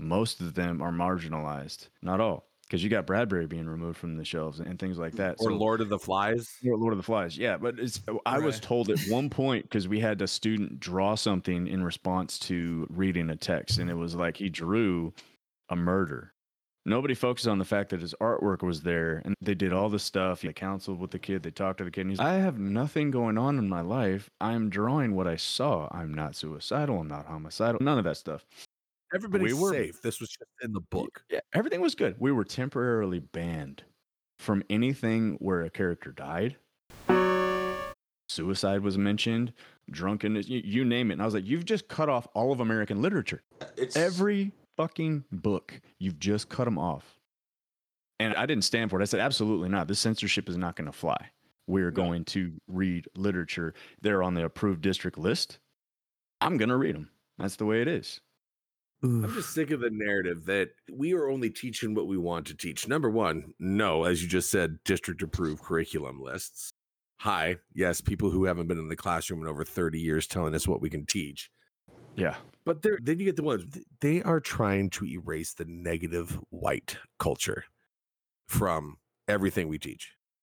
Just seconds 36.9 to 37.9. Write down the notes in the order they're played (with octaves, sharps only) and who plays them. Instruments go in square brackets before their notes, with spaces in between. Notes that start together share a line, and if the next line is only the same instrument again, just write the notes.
[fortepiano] F#3 [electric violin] C#5 D5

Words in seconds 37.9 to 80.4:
Suicide was mentioned, drunkenness, you, you name it. And I was like, you've just cut off all of American literature. It's Every fucking book, you've just cut them off. And I didn't stand for it. I said, absolutely not. This censorship is not going to fly. We're going to read literature. They're on the approved district list. I'm going to read them. That's the way it is. I'm just sick of the narrative that we are only teaching what we want to teach. Number one, no, as you just said, district approved curriculum lists. Hi, yes, people who haven't been in the classroom in over 30 years telling us what we can teach. Yeah. But then you get the ones they are trying to erase the negative white culture from everything we teach.